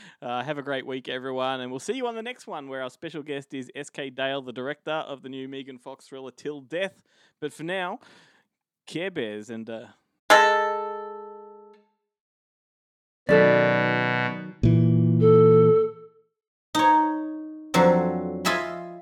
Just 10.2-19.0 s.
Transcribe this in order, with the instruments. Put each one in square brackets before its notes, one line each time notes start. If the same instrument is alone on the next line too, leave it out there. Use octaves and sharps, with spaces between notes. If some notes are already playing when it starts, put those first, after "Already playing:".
[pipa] G#3 A4
[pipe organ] B2 [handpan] D#3 F#3 D#4 [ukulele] C#4 A4 B4 [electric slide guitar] D5
[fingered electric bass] A#2 E3
[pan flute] A4
[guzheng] D#4 C#5
F2 D3 F#3 C4
F4 D#5 E5 G#5 B5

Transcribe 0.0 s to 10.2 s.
Uh, have a great week, everyone, and we'll see you on the next one, where our special guest is S.K. Dale, the director of the new Megan Fox thriller Till Death. But for now, Care Bears and a